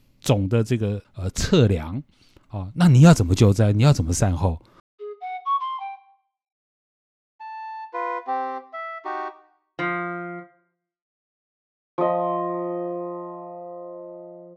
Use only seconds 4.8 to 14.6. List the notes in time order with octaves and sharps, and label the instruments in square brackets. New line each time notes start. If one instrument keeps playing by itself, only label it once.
[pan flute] G#4
F#5
C#6
C6
G5
[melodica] A5
F4 B4
C4 G4
E5
D#4 F#4 G4
[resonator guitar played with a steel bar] F3
[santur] F3 D#5